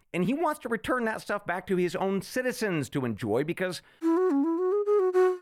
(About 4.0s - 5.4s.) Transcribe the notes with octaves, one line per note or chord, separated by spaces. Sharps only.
E4
F#4
C#4
E4
F#4
G#4
G#4
F#4
F#4